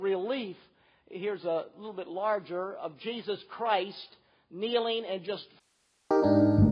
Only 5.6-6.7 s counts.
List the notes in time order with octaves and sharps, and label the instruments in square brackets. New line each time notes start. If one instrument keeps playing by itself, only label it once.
[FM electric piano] D#4 G4 A#4
G#2 D4 D#4
[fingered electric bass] G1 A3